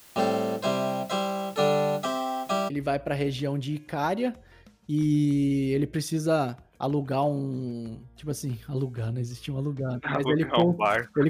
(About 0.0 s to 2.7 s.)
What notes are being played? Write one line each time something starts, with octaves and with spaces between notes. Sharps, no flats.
A2 G3 C4 A4 C5
C3 G3 E4 C5
G3 E4 C5 E5
D3 G3 D4 A4
C4 G4 E5
G3 E4 G4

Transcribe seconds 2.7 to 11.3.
ele vai para a região de Icária e ele precisa alugar um. Tipo assim, alugar, não existia um alugar. Mas ele, um barco. ele